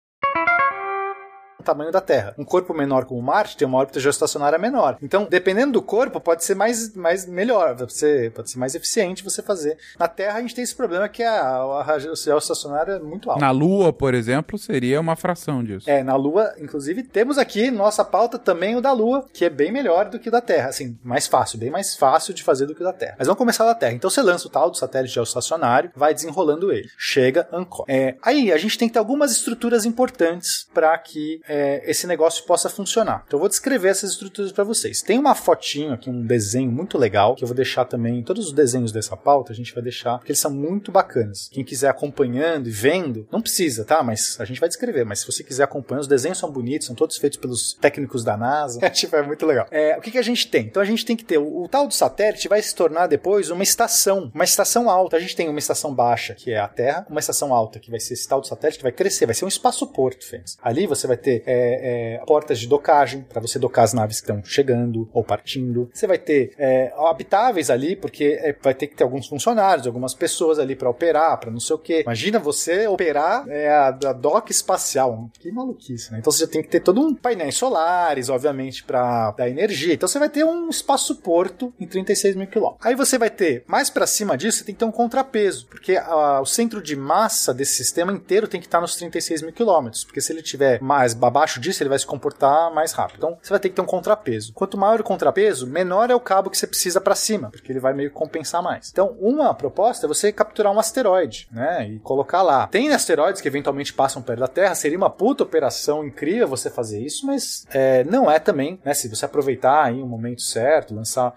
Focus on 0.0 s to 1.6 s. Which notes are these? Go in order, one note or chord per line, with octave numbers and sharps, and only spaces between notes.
C#5
E4
F5
C#5
G4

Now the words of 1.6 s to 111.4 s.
o tamanho da Terra. Um corpo menor como Marte tem uma órbita geoestacionária menor. Então, dependendo do corpo, pode ser mais, mais melhor, pode ser, pode ser mais eficiente você fazer. Na Terra, a gente tem esse problema que a, a, a geoestacionária é muito alta. Na Lua, por exemplo, seria uma fração disso. É, na Lua, inclusive, temos aqui nossa pauta também o da Lua, que é bem melhor do que o da Terra. Assim, mais fácil, bem mais fácil de fazer do que o da Terra. Mas vamos começar da Terra. Então você lança o tal do satélite geoestacionário, vai desenrolando ele. Chega, ancora. É, aí a gente tem que ter algumas estruturas importantes para que é, esse negócio possa funcionar. Então eu vou descrever essas estruturas para vocês. Tem uma fotinho aqui, um desenho muito legal, que eu vou deixar também, todos os desenhos dessa pauta, a gente vai deixar, porque eles são muito bacanas. Quem quiser acompanhando e vendo, não precisa, tá? Mas a gente vai descrever. Mas se você quiser acompanhar, os desenhos são bonitos, são todos feitos pelos técnicos da NASA. É, tipo, é muito legal. É, o que, que a gente tem? Então a gente tem que ter o, o tal do satélite vai se tornar depois uma estação, uma estação alta. A gente tem uma estação baixa, que é a Terra, uma estação alta, que vai ser esse tal do satélite, que vai crescer, vai ser um espaço-porto, Fênix. Ali você vai ter é, é, portas de docagem, para você docar as naves que estão chegando ou partindo. Você vai ter é, habitáveis ali, porque é, vai ter que ter alguns funcionários, algumas pessoas ali para operar, para não sei o que. Imagina você operar é, a, a dock espacial. Que maluquice, né? Então você já tem que ter todo um painéis solares, obviamente, para dar energia. Então você vai ter um espaço-porto em 36 mil quilômetros. Aí você vai ter, mais para cima disso, você tem que ter um contrapeso, porque a, o centro de massa desse sistema inteiro tem que estar nos 36 mil quilômetros, porque se ele tiver mais abaixo disso, ele vai se comportar mais rápido. Então você vai ter que ter um contrapeso. Quanto maior o contrapeso, menor é o cabo que você precisa para cima, porque ele vai meio que compensar mais. Então, uma proposta é você capturar um asteroide, né, e colocar lá. Tem asteroides que eventualmente passam perto da Terra, seria uma puta operação incrível você fazer isso, mas é, não é também, né, se você aproveitar aí um momento certo, lançar.